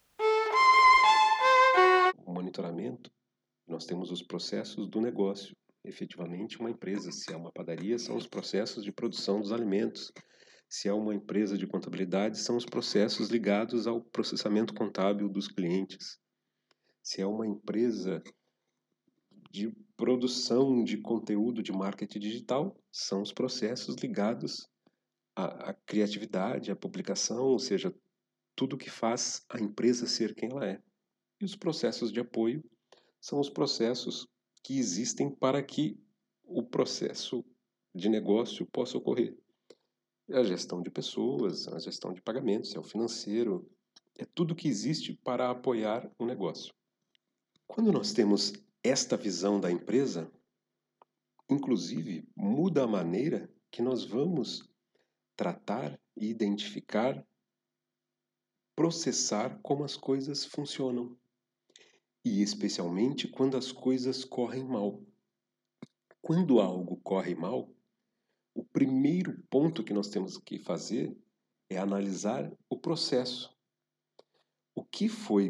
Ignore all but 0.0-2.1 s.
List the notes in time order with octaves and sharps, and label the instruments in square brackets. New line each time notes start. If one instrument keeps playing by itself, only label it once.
[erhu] A4
C6
A5
C5
F#4